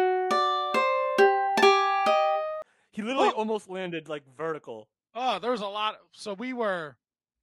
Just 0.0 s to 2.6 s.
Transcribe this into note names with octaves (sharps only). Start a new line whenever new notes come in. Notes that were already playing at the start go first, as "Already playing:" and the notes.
Already playing: F#4
D5
C5
G4
A5
G4 G#5
D#5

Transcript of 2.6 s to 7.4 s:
he literally Oh! almost landed like vertical. Oh, there was a lot. So we were